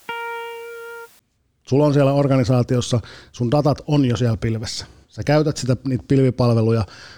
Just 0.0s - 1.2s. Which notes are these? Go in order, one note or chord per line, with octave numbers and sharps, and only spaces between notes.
A#4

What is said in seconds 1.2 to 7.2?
Sulla on siellä organisaatiossa, sun datat on jo siellä pilvessä Sä käytät sitä, niitä pilvipalveluja,